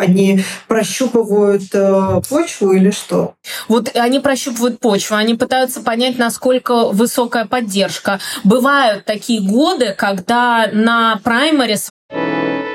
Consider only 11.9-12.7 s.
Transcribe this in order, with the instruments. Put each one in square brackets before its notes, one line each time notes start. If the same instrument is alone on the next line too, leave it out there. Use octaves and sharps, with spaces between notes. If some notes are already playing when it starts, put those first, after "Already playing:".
[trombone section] B1 G#2 E3 [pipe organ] C#4 D#4 [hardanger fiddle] A4 B4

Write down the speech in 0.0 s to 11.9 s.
они прощупывают э, почву или что? Вот они прощупывают почву, они пытаются понять, насколько высокая поддержка. Бывают такие годы, когда на праймарис